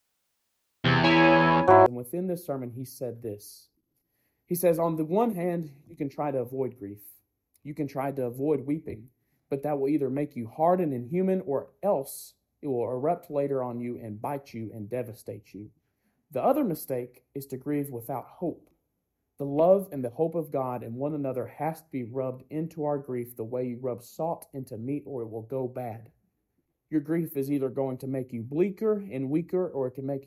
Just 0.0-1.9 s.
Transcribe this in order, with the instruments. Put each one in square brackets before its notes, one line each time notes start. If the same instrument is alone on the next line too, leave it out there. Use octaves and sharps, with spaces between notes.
[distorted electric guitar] E2 [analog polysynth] C3
[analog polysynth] E4 C#5 G#5
[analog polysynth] G#2 [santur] F#3 E4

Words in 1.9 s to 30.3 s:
And within this sermon, he said this He says, On the one hand, you can try to avoid grief, you can try to avoid weeping, but that will either make you hard and inhuman or else it will erupt later on you and bite you and devastate you. The other mistake is to grieve without hope. The love and the hope of God and one another has to be rubbed into our grief the way you rub salt into meat or it will go bad. Your grief is either going to make you bleaker and weaker, or it can make